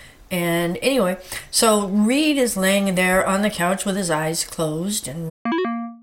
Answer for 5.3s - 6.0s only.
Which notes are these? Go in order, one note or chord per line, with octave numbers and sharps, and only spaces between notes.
A#3
E4
F#4
A#3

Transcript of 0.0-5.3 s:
And anyway, so Reid is laying there on the couch with his eyes closed, and